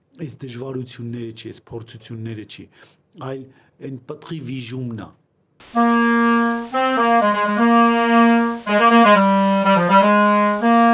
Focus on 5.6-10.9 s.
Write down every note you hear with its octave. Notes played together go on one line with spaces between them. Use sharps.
A#3
C4
A#3
G#3
G#3
G#3
A#3
G#3
A#3
A#3
G#3
G3
G3
F3
G3
G#3
A#3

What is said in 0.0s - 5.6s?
այս դժվարությունները չի, այս փորձությունները չի, այլ այն պատղի վիժումն է